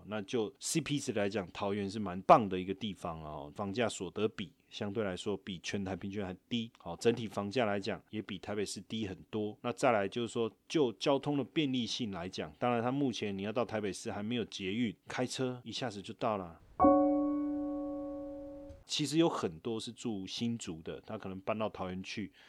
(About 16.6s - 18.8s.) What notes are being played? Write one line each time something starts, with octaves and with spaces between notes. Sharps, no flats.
D4 C#5 F#5 C#6